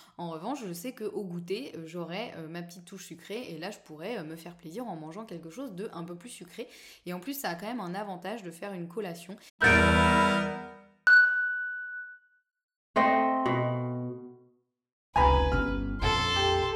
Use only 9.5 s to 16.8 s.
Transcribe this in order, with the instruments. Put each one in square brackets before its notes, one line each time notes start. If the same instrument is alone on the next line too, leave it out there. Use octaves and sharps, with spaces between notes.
[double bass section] E2 [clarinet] G3 [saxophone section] B3 E4 A#4 [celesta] G6 A6 D7
[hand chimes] F#6
[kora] A3 C4 D#5 G5
B2
[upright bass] F1 C#2 [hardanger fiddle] B4 [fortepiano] G#5 A#5 B5
[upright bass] G1 C#4 [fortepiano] F6
[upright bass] A#1 F2 [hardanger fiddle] A4 C6
[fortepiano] G4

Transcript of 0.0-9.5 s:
En revanche, je sais qu'au goûter, euh, j'aurai euh, ma petite touche sucrée et là, je pourrais me faire plaisir en mangeant quelque chose de un peu plus sucré. Et en plus, ça a quand même un avantage de faire une collation.